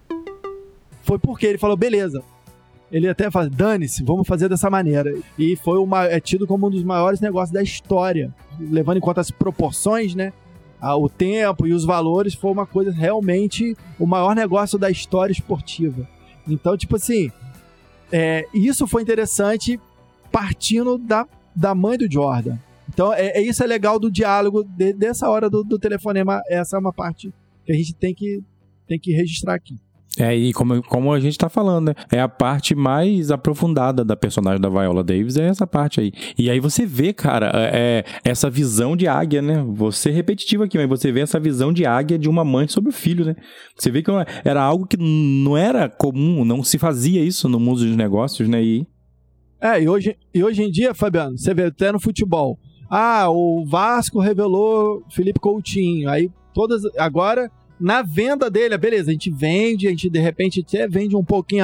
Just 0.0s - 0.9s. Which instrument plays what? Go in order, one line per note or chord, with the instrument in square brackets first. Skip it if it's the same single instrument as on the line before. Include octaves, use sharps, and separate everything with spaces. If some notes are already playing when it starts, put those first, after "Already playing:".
[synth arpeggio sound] E4
G4
G4